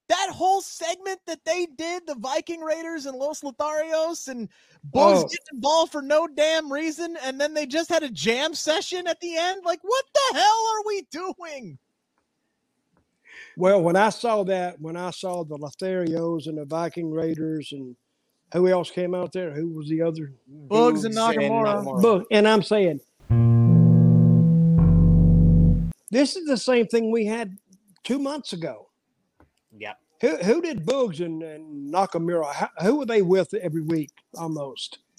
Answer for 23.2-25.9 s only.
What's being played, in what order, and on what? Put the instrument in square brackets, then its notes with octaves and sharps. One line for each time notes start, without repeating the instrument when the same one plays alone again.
[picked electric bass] A#2
[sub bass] E3
[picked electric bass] F#1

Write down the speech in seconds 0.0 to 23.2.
That whole segment that they did, the Viking Raiders and Los Lotharios and Boogs Oh. getting involved for no damn reason, and then they just had a jam session at the end. Like, what the hell are we doing? Well, when I saw that, when I saw the Lotharios and the Viking Raiders and who else came out there? Who was the other? Boogs and Nakamura. But, and I'm saying